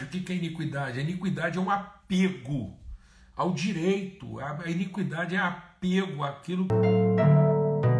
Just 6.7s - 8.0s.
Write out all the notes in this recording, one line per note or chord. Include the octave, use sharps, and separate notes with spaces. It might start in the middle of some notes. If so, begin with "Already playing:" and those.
Already playing: A2 F#3 A3 C4
F5
D3 G3 A#3 E5
B2